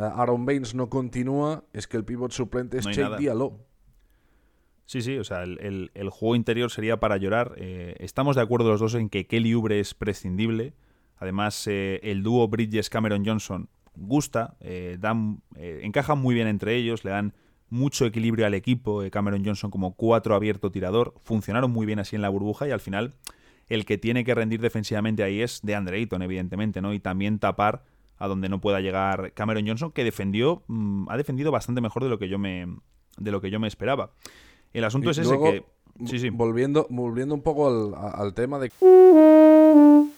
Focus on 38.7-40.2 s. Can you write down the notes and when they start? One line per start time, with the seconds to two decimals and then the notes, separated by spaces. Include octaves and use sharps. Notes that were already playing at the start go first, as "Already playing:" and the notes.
38.82 F#4
39.12 D#4
39.74 D4